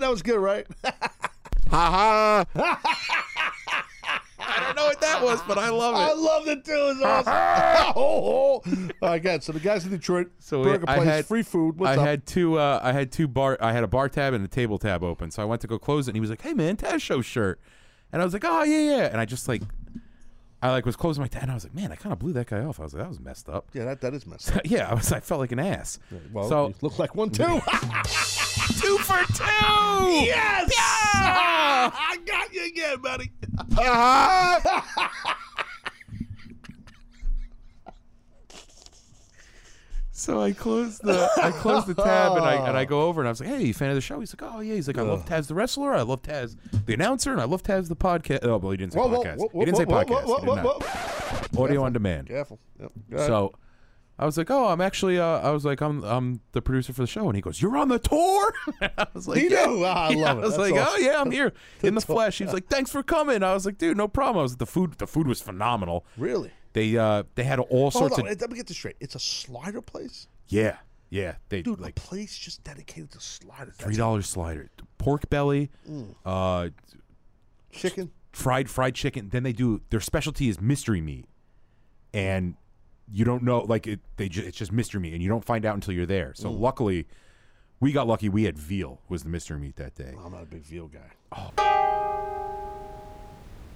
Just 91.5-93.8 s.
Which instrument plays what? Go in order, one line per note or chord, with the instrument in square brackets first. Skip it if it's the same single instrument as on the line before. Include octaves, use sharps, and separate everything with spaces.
[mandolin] G4 G#4 D#5 G5